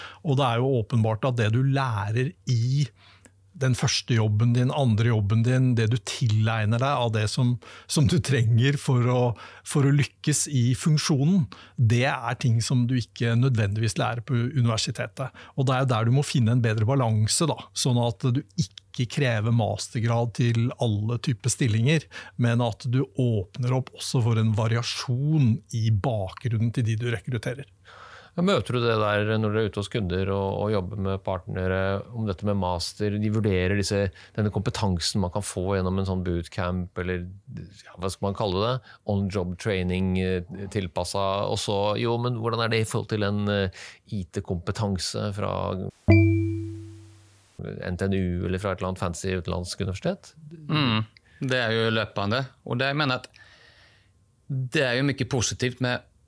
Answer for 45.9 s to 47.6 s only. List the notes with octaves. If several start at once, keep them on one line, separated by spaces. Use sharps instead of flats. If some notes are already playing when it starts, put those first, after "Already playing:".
G2 E4 D7